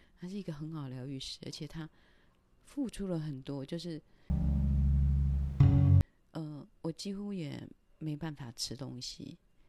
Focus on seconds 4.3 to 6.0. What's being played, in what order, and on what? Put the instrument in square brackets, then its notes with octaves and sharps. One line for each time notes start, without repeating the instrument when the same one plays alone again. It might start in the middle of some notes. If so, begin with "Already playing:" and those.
Already playing: [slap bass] C#2 C#3 E3 G3
F#2 C#3